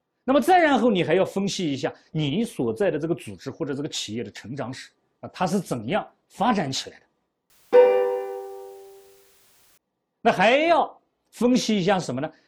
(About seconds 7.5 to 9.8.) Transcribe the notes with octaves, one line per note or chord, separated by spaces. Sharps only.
G4 B4 D5 A#5